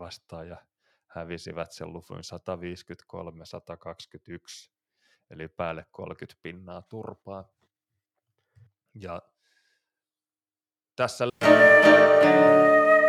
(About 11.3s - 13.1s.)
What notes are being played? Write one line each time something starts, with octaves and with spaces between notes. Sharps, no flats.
A#2 A3 D#4 G4 A#4 D5
A#2 A3 D#4 G4 A#4
D5
D3 F#3 D#5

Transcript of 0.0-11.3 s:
vastaan ja hävisivät sen luvun 153-121, eli päälle 30 pinnaa turpaa. Ja tässä